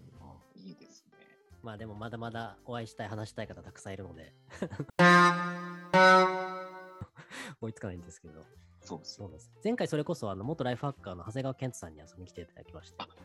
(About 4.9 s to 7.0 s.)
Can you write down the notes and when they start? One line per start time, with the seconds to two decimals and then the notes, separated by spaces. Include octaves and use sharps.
4.99 F3
5.94 F#3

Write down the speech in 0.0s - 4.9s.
あいいですね。まあでもまだまだお会いしたい、話したい方たくさんいるので、